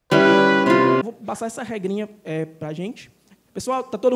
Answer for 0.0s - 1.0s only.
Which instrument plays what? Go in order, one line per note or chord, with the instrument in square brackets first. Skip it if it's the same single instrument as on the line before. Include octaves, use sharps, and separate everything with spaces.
[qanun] G3 C#4 E4 [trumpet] B4
[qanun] C3 F4 [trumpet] C6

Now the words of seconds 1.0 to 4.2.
vou passar essa regrinha é, para a gente. Pessoal, está todo